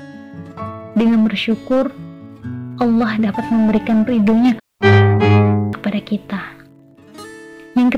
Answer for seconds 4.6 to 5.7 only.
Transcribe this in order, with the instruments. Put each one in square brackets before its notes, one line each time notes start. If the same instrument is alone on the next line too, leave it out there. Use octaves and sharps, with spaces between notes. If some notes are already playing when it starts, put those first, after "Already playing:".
[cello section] G#2 [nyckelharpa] G4
[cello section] G#2 [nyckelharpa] G#4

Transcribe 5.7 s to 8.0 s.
kepada kita. Yang